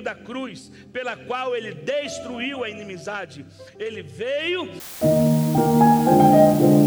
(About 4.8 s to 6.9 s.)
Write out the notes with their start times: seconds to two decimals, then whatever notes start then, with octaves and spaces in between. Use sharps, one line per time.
5.01 D#3 A#3 D#5
5.55 D#3 A#3 G5
5.81 G#5
6.06 D3 F3 G#3 C4 G5
6.20 G5
6.33 D#5
6.60 D3 F3 G#3 C4